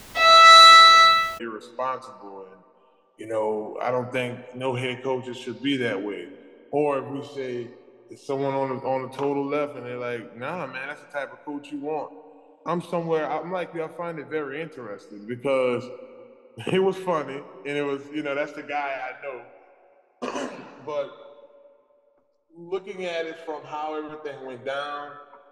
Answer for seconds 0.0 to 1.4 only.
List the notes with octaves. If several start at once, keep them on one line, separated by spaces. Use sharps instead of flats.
E5